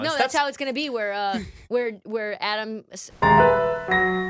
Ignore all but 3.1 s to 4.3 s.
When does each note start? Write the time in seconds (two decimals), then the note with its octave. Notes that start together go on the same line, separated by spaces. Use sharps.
3.22 D#1 G#3 A#5 C6 A6
3.37 B4 E5
3.88 F#3 A#6